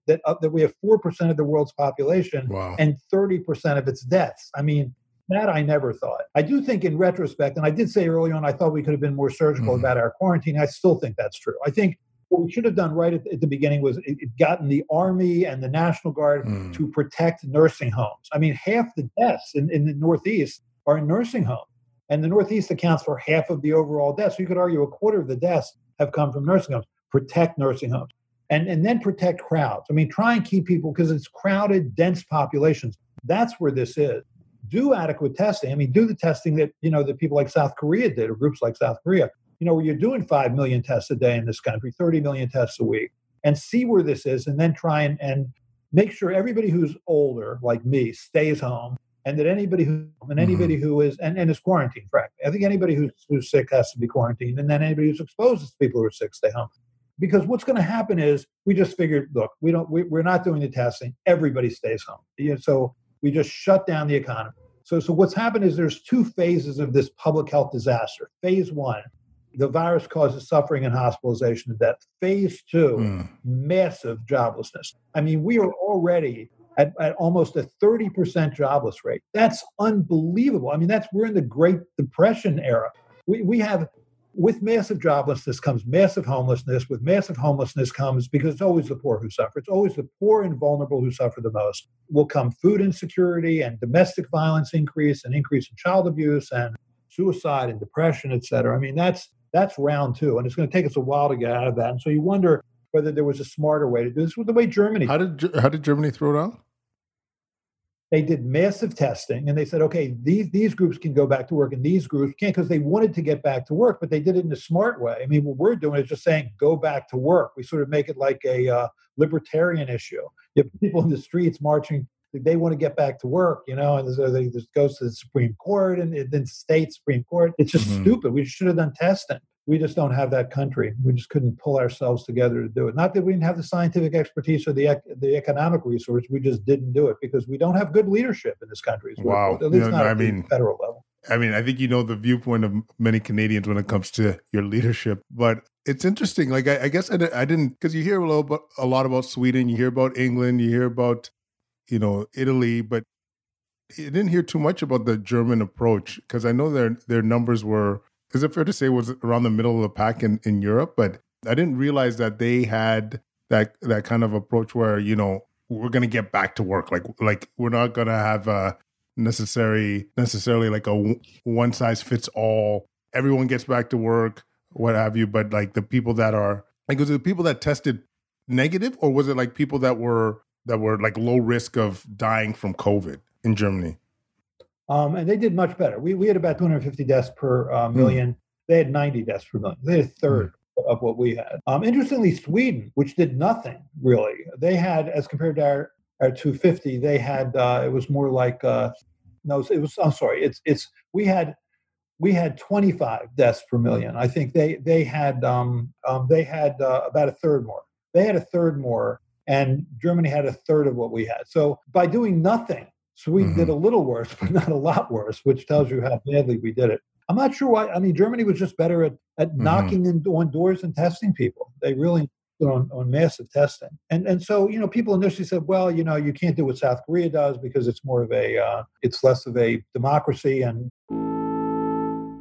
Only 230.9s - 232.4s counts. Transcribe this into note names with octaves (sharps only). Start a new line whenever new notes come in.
A1 A4